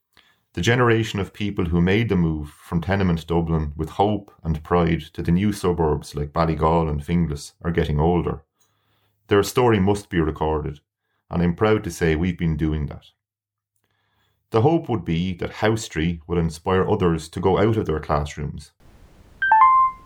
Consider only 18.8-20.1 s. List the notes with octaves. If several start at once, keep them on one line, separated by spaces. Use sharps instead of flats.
G6
A5
C6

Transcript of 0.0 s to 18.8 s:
The generation of people who made the move from tenement Dublin with hope and pride to the new suburbs like Ballygall and Finglas are getting older. Their story must be recorded, and I'm proud to say we've been doing that. The hope would be that Housetry will inspire others to go out of their classrooms